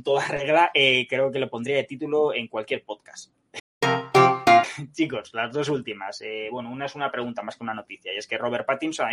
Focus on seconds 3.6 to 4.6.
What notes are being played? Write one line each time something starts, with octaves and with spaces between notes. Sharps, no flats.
C3 F3 A#4
C3 F3 G4
A#2 F4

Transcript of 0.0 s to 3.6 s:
toda regla. Eh, creo que lo pondría de título en cualquier podcast.